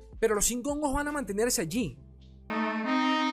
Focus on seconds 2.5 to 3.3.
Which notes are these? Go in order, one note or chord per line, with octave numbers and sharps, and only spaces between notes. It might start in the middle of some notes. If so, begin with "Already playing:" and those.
Already playing: A3 D#4
C4 D#4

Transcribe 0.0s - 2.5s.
pero los 5 hongos van a mantenerse allí.